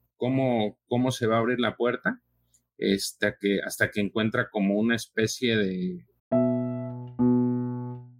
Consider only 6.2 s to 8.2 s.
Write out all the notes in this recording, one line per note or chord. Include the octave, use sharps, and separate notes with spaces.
B2 E5
B2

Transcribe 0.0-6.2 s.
cómo, cómo se va a abrir la puerta, hasta que, hasta que encuentra como una especie de,